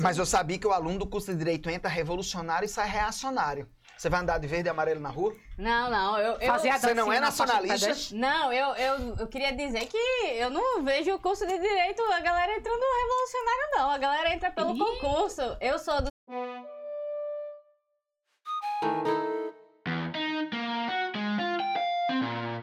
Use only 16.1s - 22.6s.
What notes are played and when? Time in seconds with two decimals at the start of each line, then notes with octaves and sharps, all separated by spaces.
16.28 B3
16.65 D5
18.46 D#6
18.62 G#5
18.82 D#3 E3 A3
19.05 D#4 E4 A4
19.87 E2
20.15 D#4
20.53 A#3
20.88 F#4
21.15 G#3
21.39 F4
21.60 G5
21.76 F5
22.09 C4
22.21 A#2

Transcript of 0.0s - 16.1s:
Mas eu sabia que o aluno do curso de direito entra revolucionário e sai reacionário. Você vai andar de verde e amarelo na rua? Não, não, eu, eu Fazer a Você não é nacionalista? não, eu, eu, eu queria dizer que eu não vejo o curso de direito a galera entrando revolucionário, não. A galera entra pelo Ih. concurso. Eu sou do